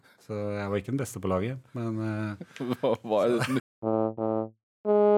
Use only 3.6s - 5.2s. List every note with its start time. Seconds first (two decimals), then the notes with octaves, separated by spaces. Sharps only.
3.83 A2
4.18 A2
4.86 G#3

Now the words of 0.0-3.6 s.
Så jeg var ikke den beste på laget, men eh, Var, var,